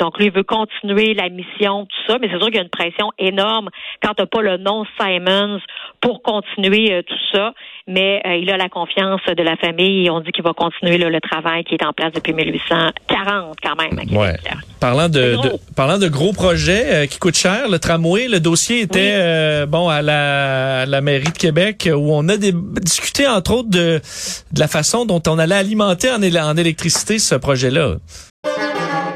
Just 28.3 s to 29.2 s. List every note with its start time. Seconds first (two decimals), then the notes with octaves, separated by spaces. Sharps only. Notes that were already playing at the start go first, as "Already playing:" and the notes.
28.44 D4 C5 D5
28.57 G#3 D4
28.75 E3 A#3 G4
28.88 D#3 C#4
29.00 F2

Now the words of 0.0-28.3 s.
Donc, lui, il veut continuer la mission, tout ça, mais c'est sûr qu'il y a une pression énorme quand tu n'as pas le nom Simons pour continuer euh, tout ça. Mais euh, il a la confiance de la famille et on dit qu'il va continuer le travail qui est en place depuis 1840 quand même. Ouais. Parlant de, parlant de gros projets euh, qui coûtent cher, le tramway, le dossier était bon à la, la mairie de Québec où on a discuté entre autres de, de la façon dont on allait alimenter en, électricité ce projet-là?